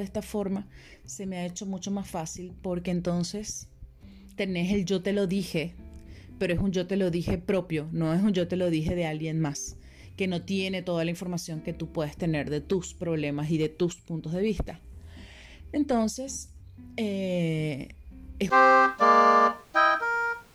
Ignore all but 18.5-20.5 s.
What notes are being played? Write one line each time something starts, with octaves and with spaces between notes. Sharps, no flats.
C4 G4 C5
G#3 A#3 D5
E4 D#5 G5
A#4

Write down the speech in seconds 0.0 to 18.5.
esta forma se me ha hecho mucho más fácil porque entonces tenés el yo te lo dije, pero es un yo te lo dije propio, no es un yo te lo dije de alguien más que no tiene toda la información que tú puedes tener de tus problemas y de tus puntos de vista. Entonces, eh, es